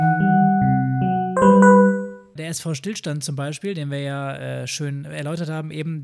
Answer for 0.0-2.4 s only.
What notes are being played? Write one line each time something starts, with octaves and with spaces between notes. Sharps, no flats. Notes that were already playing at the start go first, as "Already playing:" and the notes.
Already playing: D#3 E3 F#5
G3
C3
F#3
C5
G3 B4
B4